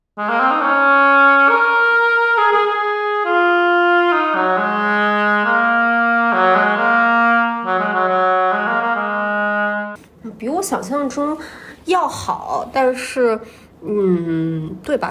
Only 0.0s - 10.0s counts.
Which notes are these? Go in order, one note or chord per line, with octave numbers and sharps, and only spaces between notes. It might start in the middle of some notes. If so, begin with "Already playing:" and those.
G#3
A#3
C4
D#4
C#4
A#4
G#4
G#4
G#4
F4
D#4
F#3
G#3
A#3
F#3
G#3
A#3
F#3
G#3
F#3
F#3
G#3
A#3
A#3
G#3